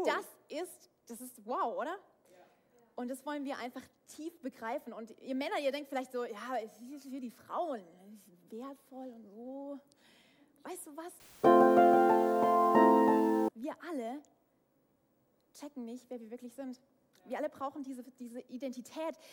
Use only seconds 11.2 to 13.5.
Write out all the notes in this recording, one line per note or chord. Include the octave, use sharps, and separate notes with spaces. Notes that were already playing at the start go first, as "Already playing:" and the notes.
A3 C4 F4 G5
G5
F5
G5
A5
C6
A3 C4 E4 A#5
A5